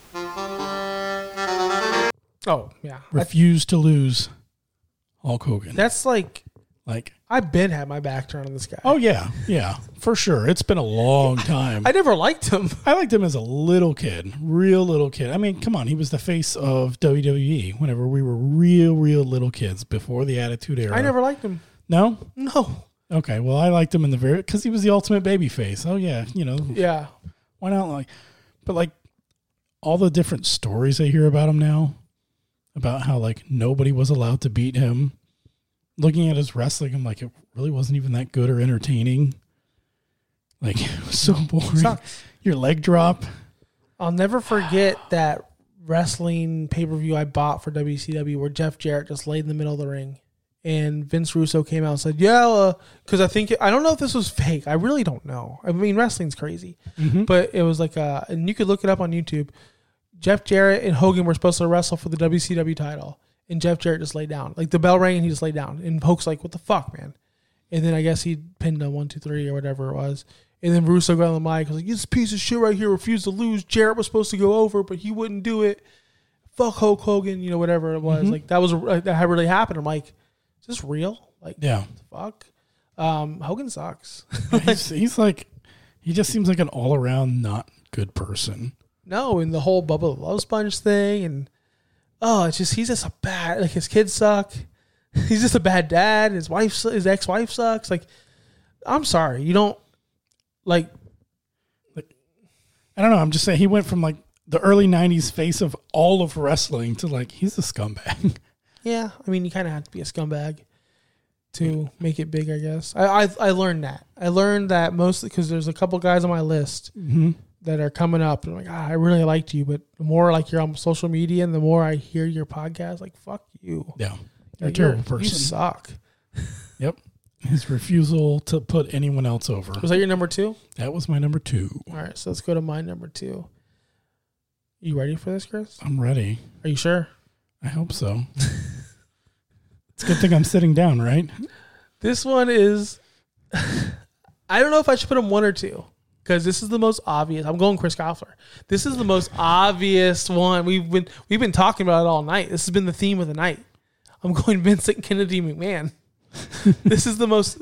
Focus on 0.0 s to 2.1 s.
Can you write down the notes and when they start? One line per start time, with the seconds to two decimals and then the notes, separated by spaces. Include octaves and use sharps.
0.14 F3
0.37 G3
0.48 G3
0.59 D3 G3
1.36 G3
1.47 F#3
1.59 F#3
1.70 G3
1.81 A3
1.92 F3 G3 A#3